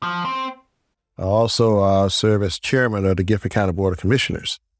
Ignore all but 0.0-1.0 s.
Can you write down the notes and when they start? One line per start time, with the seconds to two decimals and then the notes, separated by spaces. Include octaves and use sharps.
0.03 F3
0.25 C4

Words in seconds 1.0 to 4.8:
I also uh, serve as chairman of the Guilford County Board of Commissioners.